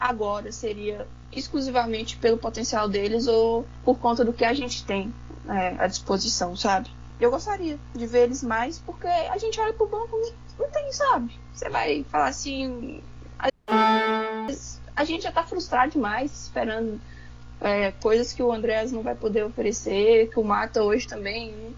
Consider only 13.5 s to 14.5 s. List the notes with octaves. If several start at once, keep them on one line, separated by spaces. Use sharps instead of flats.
A3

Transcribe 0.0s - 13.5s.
agora seria exclusivamente pelo potencial deles ou por conta do que a gente tem é, à disposição, sabe? Eu gostaria de ver eles mais, porque a gente olha pro banco e não tem, sabe? Você vai falar assim,